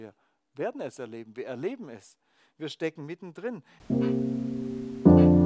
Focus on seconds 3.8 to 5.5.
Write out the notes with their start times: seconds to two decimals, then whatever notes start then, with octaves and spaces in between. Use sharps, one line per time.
3.90 C3 A#3 G4
5.05 F2 D3 F3 D4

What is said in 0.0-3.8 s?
Wir werden es erleben. Wir erleben es. Wir stecken mittendrin.